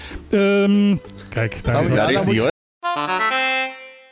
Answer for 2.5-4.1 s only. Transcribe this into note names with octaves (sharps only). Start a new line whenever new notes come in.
F4
D3
F#3
A3
C4